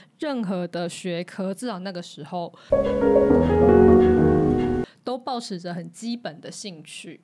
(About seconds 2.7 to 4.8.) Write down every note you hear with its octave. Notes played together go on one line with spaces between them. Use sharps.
C#2 C#5
B4
C#3 G#3 A#4
C#5
E2 A#4
G#4
B2 F#3 A#3
F#4
D#2 F#4
D#3 G#3
B2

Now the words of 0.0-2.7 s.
任何的学科，至少那个时候